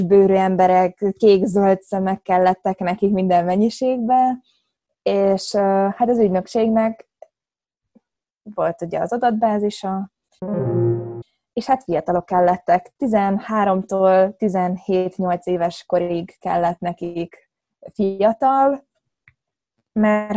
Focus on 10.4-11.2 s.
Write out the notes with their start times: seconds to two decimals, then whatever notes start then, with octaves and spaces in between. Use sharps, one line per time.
10.42 F#3
10.48 G#3
10.53 F3
10.59 C3
10.65 A#2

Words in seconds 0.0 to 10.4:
bőrű emberek, kék-zöld szemekkel lettek nekik minden mennyiségben, és hát az ügynökségnek volt ugye az adatbázisa,